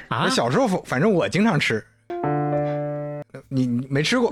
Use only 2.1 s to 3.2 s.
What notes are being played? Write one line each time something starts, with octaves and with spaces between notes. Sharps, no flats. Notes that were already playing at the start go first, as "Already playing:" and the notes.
Already playing: F4
D3
D5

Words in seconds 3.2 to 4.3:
你你没吃过？